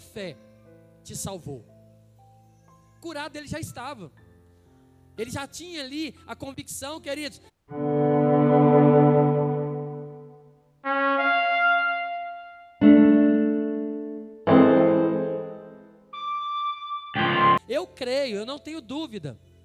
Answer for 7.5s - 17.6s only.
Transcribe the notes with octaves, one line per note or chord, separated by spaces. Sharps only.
D3 B3
C#4
F5
A3 D4
E3 G#3 C4 A4 C5
D6
C#2 F3 G5
C6